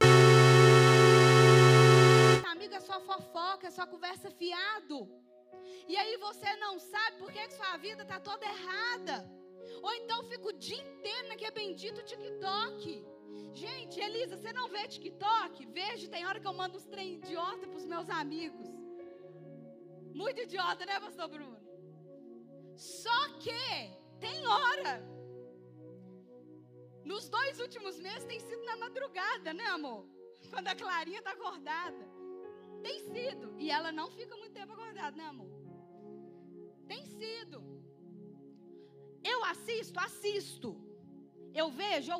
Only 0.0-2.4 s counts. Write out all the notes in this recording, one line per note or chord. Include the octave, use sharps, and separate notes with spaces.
C3 F#4 A4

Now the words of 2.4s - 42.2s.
amigos, a sua fofoca, a sua conversa fiado. E aí você não sabe por que sua vida está toda errada. Ou então fica o dia inteiro naquele bendito TikTok. Gente, Elisa, você não vê TikTok? Vejo, tem hora que eu mando uns trem idiota para os meus amigos. Muito idiota, né, pastor Bruno? Só que tem hora nos dois últimos meses tem sido na madrugada, né, amor? Quando a Clarinha está acordada. Tem sido. E ela não fica muito tempo acordada, né, amor? Tem sido. Eu assisto, assisto. Eu vejo, eu